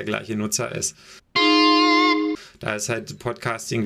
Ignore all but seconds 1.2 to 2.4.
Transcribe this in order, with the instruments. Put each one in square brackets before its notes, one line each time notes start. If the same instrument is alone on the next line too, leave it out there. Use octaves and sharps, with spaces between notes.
[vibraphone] D#4 G#4 [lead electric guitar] F4